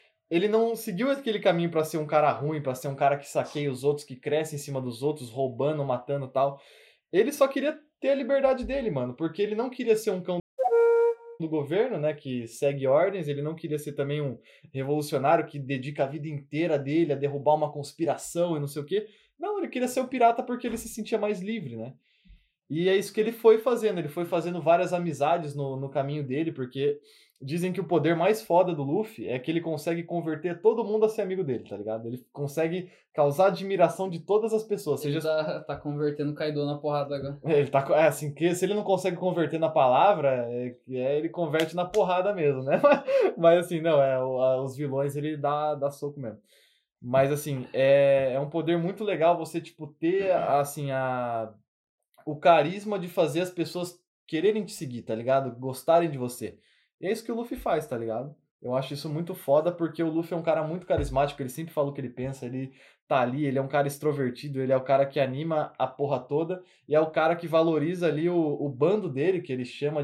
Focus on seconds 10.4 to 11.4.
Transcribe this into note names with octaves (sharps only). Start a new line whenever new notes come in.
C5
F#5
A#4